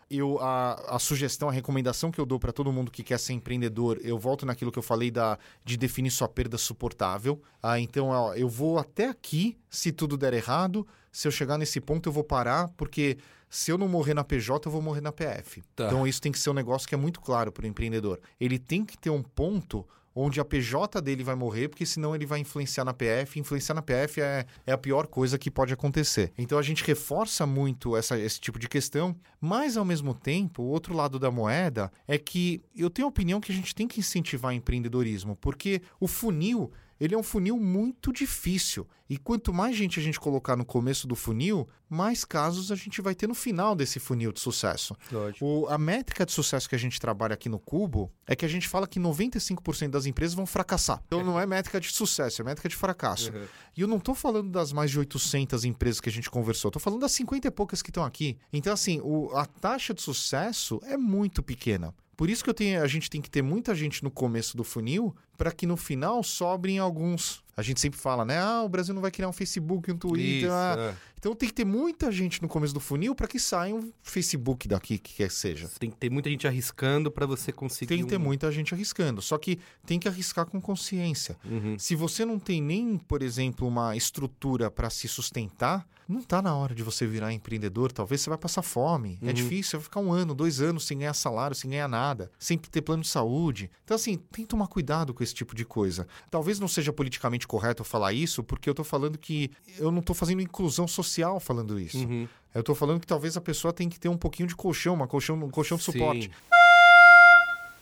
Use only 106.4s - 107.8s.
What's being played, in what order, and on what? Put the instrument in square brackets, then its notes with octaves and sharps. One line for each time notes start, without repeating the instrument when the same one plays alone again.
[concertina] F5